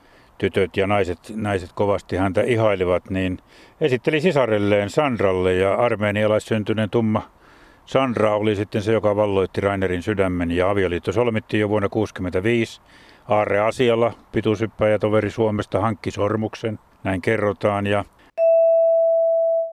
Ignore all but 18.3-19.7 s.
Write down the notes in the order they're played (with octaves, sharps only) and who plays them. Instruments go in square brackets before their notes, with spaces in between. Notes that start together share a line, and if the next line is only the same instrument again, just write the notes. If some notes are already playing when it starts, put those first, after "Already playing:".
[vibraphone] E5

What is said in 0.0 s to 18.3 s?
tytöt ja naiset, naiset kovasti häntä ihailivat, niin esitteli sisarelleen Sandralle ja armeenialaissyntyneen tumma Sandra oli sitten se, joka valloitti Rainerin sydämen ja avioliitto solmittiin jo vuonna 1965. Aarre Asialla, pituushyppäjä toveri Suomesta, hankki sormuksen, näin kerrotaan. Ja,